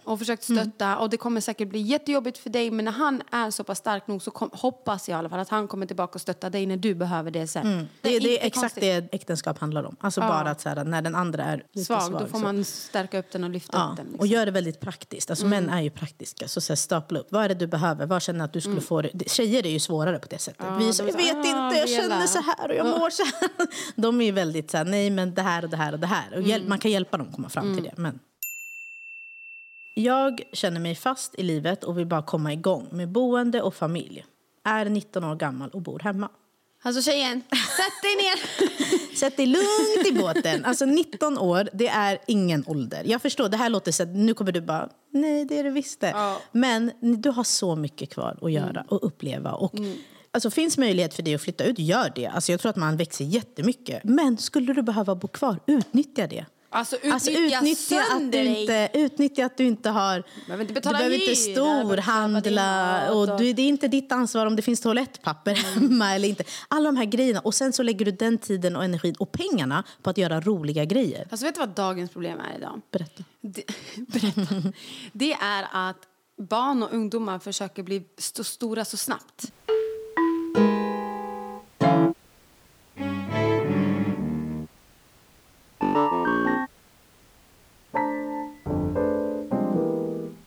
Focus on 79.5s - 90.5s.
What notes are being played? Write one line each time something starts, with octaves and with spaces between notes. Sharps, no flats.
A4
E4
G#3 G4 A#4 B4
D3 E3 F#3 C#4 F5
G2 C#4
D2 A2 A3 E4 A4
G#2 D3 F#3 G3 C#4
D#2
G1 A5
D3 A#5 B5 D6
F2
A#1 C#6 G6
C4 A5 A#6
A3 D4 C5 A5 A#5 B6
G1 F2
A3 D4 G#4 B4 C5 D5
F3 G3 G#3 C4 D4
E3 G#3 A#3 B3 G4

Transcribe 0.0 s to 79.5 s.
Och försökt stötta. Och det kommer säkert bli jättejobbigt för dig. Men när han är så pass stark nog så kom, hoppas jag i alla fall att han kommer tillbaka och stötta dig när du behöver det sen. Mm. Det, det inte är exakt det äktenskap handlar om. Alltså Ja. bara att så här, när den andra är lite Svag, svag. då får så- man stärka upp den och lyfta Ja, upp den. Liksom. och gör det väldigt praktiskt. Alltså män är ju praktiska. Så, så här, stapla upp. Vad är det du behöver? Vad känner att du skulle få? det- Tjejer är ju svårare på det sättet. Ja, Vi är så, är jag vet "Ah, inte, jag Bella." känner så här och jag Ja. mår så här. De är ju väldigt så här, nej men det här och det här och det här. Och hjälp, man kan hjälpa dem komma fram till det. Men jag känner mig fast i livet och vill bara komma igång med boende och familj. Är 19 år gammal och bor hemma. Alltså tjejen, sätt dig ner! Sätt dig lugnt i båten. Alltså 19 år, det är ingen ålder. Jag förstår, det här låter så att nu kommer du bara, nej det är det visst det. Ja. Men du har så mycket kvar att göra och uppleva. Och, Alltså finns möjlighet för dig att flytta ut, gör det. Alltså jag tror att man växer jättemycket. Men skulle du behöva bo kvar, utnyttja det. Alltså utnyttja, att sönder du dig. inte, utnyttja att du inte har... Inte betala du behöver inte behöver köpa storhandla. Och och- du, det är inte ditt ansvar om det finns toalettpapper hemma eller inte. Alla de här grejerna. Och sen så lägger du den tiden och energin och pengarna på att göra roliga grejer. Alltså vet du vad dagens problem är idag? Berätta. Det, berätta. det är att barn och ungdomar försöker bli så stora så snabbt.